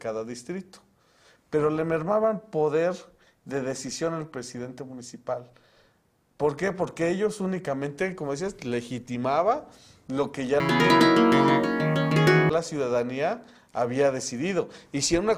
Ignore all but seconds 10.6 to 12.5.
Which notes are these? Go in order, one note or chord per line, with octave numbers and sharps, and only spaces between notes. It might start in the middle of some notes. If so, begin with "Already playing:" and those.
Already playing: C#3 E3 C#4 E4
B3 G#4
F#3 A#4
E4
D#4 E4
A#3
C#3
D#4
C#4
D#3
C#4
D#3 G#4
E3 F#4